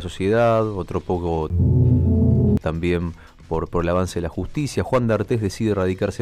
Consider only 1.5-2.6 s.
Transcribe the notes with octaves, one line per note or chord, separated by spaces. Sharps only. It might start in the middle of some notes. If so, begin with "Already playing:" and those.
Already playing: F2
B1
B2
B2
A3
B1
G#3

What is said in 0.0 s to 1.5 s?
sociedad, otro poco